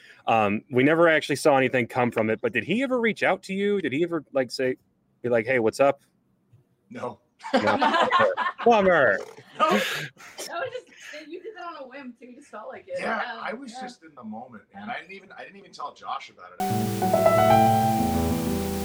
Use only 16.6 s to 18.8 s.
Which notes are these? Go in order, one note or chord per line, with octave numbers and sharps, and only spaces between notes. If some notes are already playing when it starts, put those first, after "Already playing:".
Already playing: G3 F#5
A2
A2
F#3 F#5
E5
F#3
E5
A2 F#5
A2 G5
A2
A2
E2
E2
E2
G3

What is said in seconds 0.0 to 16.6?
Um, we never actually saw anything come from it. But did he ever reach out to you? Did he ever like say, "Be like, hey, what's up"? No, Plumber. No, that was just you did that on a whim too. You just felt like it. Yeah, yeah I was yeah. just in the moment, man. I didn't even I didn't even tell Josh about it.